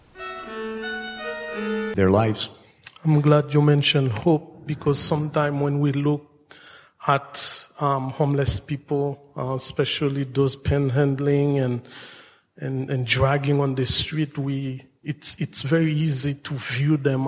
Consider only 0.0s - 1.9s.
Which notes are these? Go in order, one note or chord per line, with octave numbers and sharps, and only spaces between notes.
F#4 E5
A3
F#5
A#4 D#5
G#3 A4